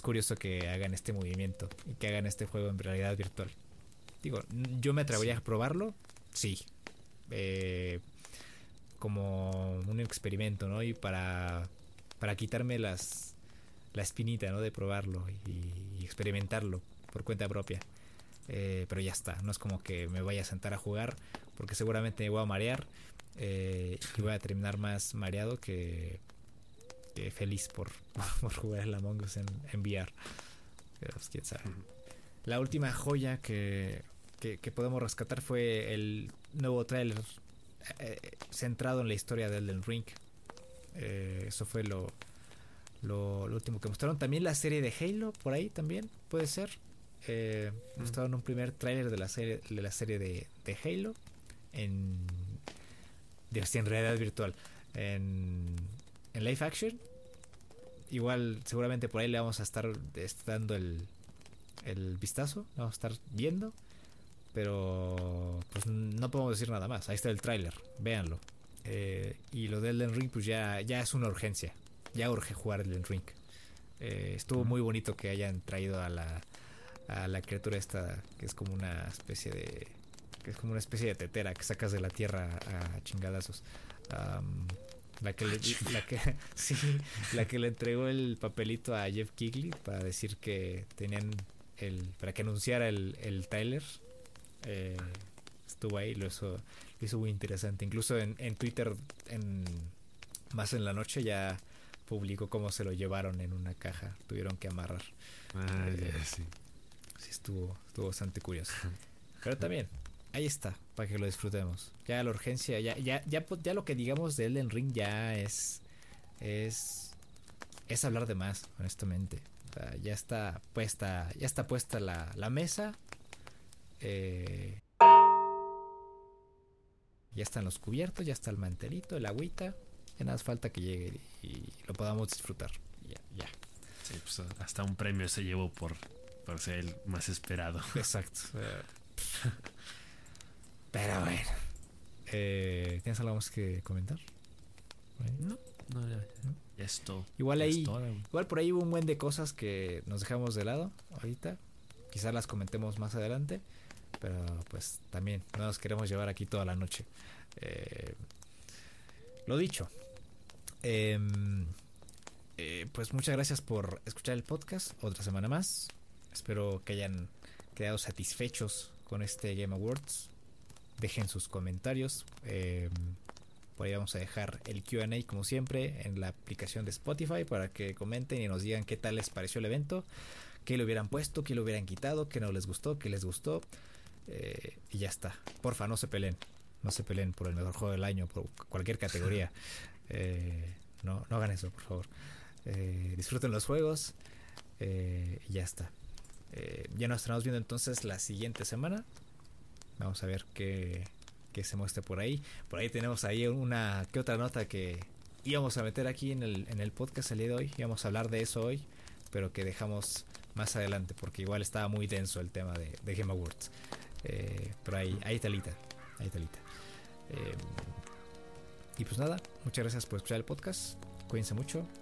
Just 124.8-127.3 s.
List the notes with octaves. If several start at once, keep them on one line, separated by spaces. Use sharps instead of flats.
G4 A4 E5 A#5 D#6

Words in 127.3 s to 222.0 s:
ya están los cubiertos, ya está el mantelito, el agüita. Ya nada más falta que llegue y lo podamos disfrutar. Ya, ya. Pues, hasta un premio se llevó por, por ser el más esperado. Exacto. Pero bueno. Eh, ¿Tienes algo más que comentar? No, no, ya, esto. Igual ahí, igual por ahí hubo un buen de cosas que nos dejamos de lado ahorita. Quizás las comentemos más adelante. Pero pues también no nos queremos llevar aquí toda la noche. Eh, lo dicho. Em, eh, pues muchas gracias por escuchar el podcast otra semana más. Espero que hayan quedado satisfechos con este Game Awards. Dejen sus comentarios. Em, por ahí vamos a dejar el QA como siempre en la aplicación de Spotify para que comenten y nos digan qué tal les pareció el evento, qué le hubieran puesto, qué le hubieran quitado, qué no les gustó, qué les gustó. Eh, y ya está. Porfa, no se peleen. No se peleen por el mejor juego del año, por cualquier categoría. Eh, no, no hagan eso, por favor. Eh, disfruten los juegos. y ya está. Eh, ya nos estaremos viendo entonces la siguiente semana. Vamos a ver qué, qué se muestre por ahí. Por ahí tenemos ahí una que otra nota que íbamos a meter aquí en el, en el podcast el día de hoy. Íbamos a hablar de eso hoy, pero que dejamos más adelante porque igual estaba muy denso el tema de, de Game Awards. Eh, pero ahí, ahí talita, ahí talita. Eh, y pues nada, muchas gracias por escuchar el podcast. Cuídense mucho,